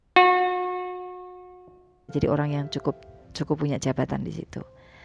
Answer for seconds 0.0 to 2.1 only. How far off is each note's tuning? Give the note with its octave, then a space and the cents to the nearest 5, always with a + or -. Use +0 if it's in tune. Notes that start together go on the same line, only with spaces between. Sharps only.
F#4 -35